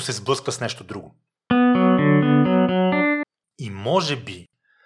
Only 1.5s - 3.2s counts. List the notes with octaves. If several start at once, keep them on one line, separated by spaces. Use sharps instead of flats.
B3
F#3
D3
B3
F#3
F#3
D4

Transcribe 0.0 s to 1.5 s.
се сблъсква с нещо друго.